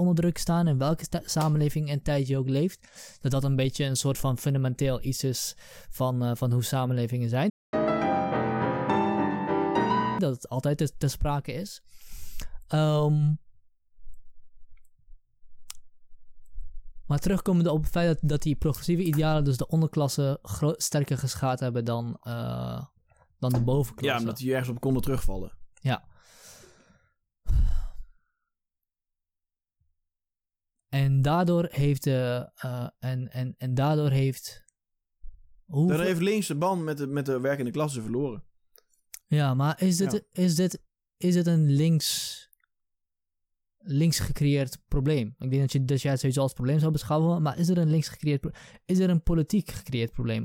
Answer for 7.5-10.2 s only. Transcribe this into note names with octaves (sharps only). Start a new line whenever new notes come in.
D#2 C#3 E3 A3 D#5
E5
F#2 C#3 F3 G#3 G5
E2 B2 F#3 A3
F2 C#3 F3
G#2 E3 G3 A5
G2 D3 F#3
G2 E3 G3
C2 B2 F#3 A3 A#5
B5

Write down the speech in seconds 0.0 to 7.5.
onder druk staan. In welke samenleving en tijd je ook leeft. Dat dat een beetje een soort van fundamenteel iets is van, eh, van hoe samenlevingen zijn.